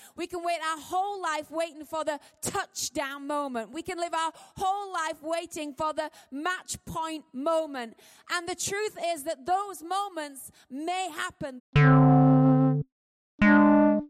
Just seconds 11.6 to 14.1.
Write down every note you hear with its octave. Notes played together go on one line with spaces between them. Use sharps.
D3 C4
G#3 D4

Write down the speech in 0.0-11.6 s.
We can wait our whole life waiting for the touchdown moment. We can live our whole life waiting for the match point moment. And the truth is that those moments may happen.